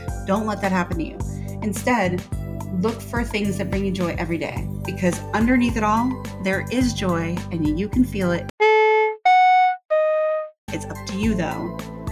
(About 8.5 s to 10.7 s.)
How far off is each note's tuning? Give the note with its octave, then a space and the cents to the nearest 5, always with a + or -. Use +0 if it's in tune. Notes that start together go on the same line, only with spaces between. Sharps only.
A4 -25
F#5 -5
D#5 +0